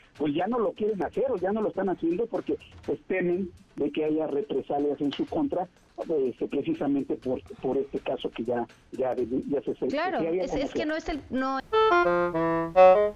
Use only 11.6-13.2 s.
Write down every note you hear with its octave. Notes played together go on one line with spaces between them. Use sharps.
A4
F4
F3
E3
F#3
G#3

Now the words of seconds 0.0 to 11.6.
pues ya no lo quieren hacer o ya no lo están haciendo porque pues temen de que haya represalias en su contra este, precisamente por, por este caso que ya ya, ya se claro es, es, que no es el no